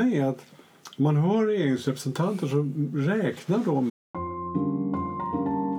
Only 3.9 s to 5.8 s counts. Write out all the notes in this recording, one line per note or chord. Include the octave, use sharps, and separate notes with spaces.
F2 C6
D3 G3 A#3 C#4
F2 C6
A#5
D3 G3 A#3 C#4
A5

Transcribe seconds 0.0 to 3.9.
är att man hör regeringsrepresentanter så räknar de